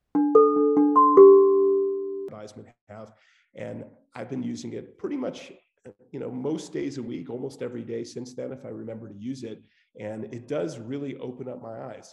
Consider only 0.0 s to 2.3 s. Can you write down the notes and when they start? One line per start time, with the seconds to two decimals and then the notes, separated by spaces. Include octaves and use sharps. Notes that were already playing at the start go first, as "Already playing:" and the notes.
0.15 D4
0.35 A4
0.56 D4
0.77 D4
0.96 C6
1.17 G4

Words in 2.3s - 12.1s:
Biesman have. And I've been using it pretty much, you know, most days a week, almost every day since then, if I remember to use it. And it does really open up my eyes.